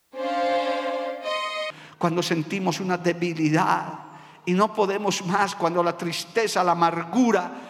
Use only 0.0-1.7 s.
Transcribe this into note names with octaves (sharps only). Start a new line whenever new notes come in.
C#4 D4 C5 D5 F5 C6
D#5 C6 C#7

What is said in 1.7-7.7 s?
Cuando sentimos una debilidad, y no podemos más cuando la tristeza, la amargura